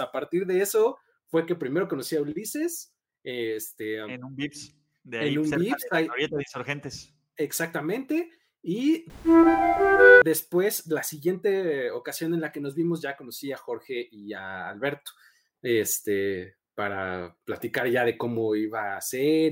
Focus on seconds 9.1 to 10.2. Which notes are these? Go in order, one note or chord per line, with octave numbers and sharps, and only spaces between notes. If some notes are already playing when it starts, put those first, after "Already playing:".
E4
G5
F5
G4
B4